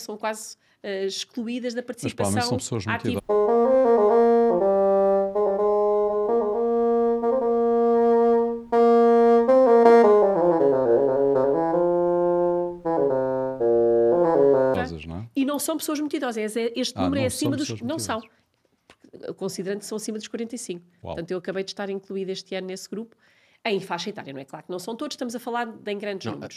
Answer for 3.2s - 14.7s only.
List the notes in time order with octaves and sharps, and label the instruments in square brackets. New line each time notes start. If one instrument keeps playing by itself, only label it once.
[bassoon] G#3
A#3
C4
A#3
G#3
A#3
F3
G3
G#3
G3
G#3
G#3
A#3
G#3
A#3
A#3
C4
A#3
A#3
C4
A#3
A#3
G#3
G3
E3
F3
E3
C#3
C3
A#2
C#3
C3
C#3
C3
C#3
E3
F3
E3
C#3
C3
A#2
F3
E3
C#3
C3